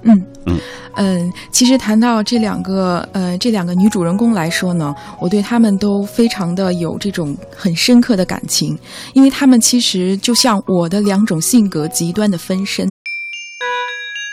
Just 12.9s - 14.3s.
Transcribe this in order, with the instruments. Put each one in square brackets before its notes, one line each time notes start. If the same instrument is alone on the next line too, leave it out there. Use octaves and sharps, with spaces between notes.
[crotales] D7
F7
[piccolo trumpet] B4 [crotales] G#6
[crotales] G#6
F7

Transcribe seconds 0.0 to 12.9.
嗯嗯嗯，其实谈到这两个呃这两个女主人公来说呢，我对她们都非常的有这种很深刻的感情，因为她们其实就像我的两种性格极端的分身。